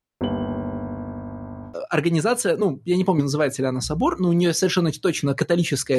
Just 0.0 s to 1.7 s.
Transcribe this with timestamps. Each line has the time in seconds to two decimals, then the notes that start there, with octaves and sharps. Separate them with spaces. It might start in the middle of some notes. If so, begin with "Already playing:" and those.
0.21 G1 D#2 F#7